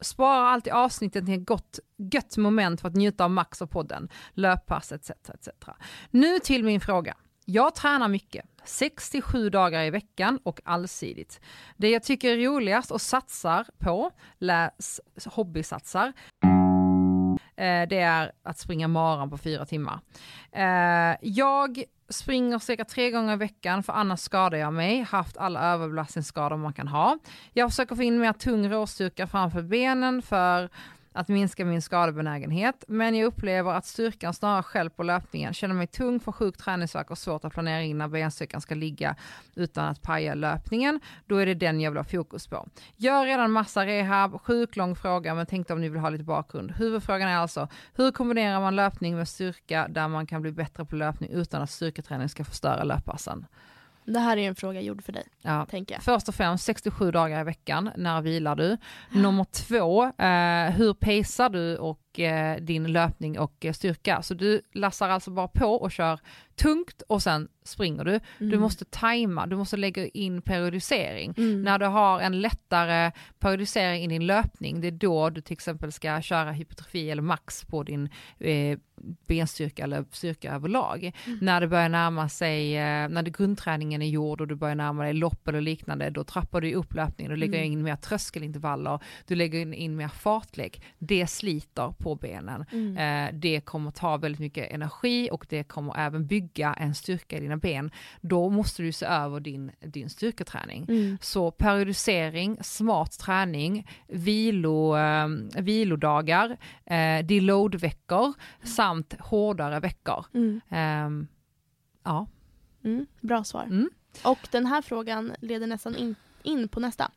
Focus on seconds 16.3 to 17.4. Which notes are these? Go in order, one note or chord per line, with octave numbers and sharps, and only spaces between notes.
F#2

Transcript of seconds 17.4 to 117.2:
eh, det är att springa maran på fyra timmar. Eh, jag springer cirka tre gånger i veckan för annars skadar jag mig, haft alla överbelastningsskador man kan ha. Jag försöker få in mer tung råstyrka framför benen för att minska min skadebenägenhet, men jag upplever att styrkan snarare stjälper löpningen, känner mig tung, får sjuk träningsvärk och svårt att planera in när benstyrkan ska ligga utan att paja löpningen. Då är det den jag vill ha fokus på. Gör redan massa rehab, sjuk lång fråga, men tänkte om ni vill ha lite bakgrund. Huvudfrågan är alltså, hur kombinerar man löpning med styrka där man kan bli bättre på löpning utan att styrketräning ska förstöra löppassen? Det här är en fråga gjord för dig, Ja. tänker jag. Först och främst 67 dagar i veckan, när vilar du? Nummer två, eh, hur pacear du och eh, din löpning och eh, styrka? Så du lassar alltså bara på och kör tungt och sen springer du. Du Mm. måste tajma, du måste lägga in periodisering. Mm. När du har en lättare periodisering i din löpning, det är då du till exempel ska köra hypertrofi eller max på din eh, benstyrka eller styrka överlag. När det börjar närma sig, eh, när det, grundträningen är gjord och du börjar närma dig lopp eller liknande, då trappar du upp löpningen, du lägger Mm. in mer tröskelintervaller, du lägger in, in mer fartlägg. Det sliter på benen. Mm. Eh, det kommer ta väldigt mycket energi och det kommer även bygga en styrka i dina ben. Då måste du se över din, din styrketräning. Mm. Så periodisering, smart träning, vilo, eh, vilodagar, eh, deload-veckor samt hårdare veckor. Mm. Ehm, ja. Mm. Bra svar. Mm. Och den här frågan leder nästan in, in på nästa.